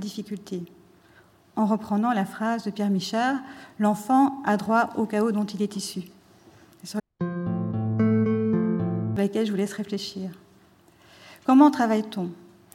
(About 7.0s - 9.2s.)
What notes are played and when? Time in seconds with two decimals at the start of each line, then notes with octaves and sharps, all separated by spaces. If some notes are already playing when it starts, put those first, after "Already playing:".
7.21 F3
7.46 A2
7.74 A2
7.99 A3
8.26 A3
8.53 F3
8.79 A2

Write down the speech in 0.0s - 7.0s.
difficultés? En reprenant la phrase de Pierre Michard, l'enfant a droit au chaos dont il est issu, sur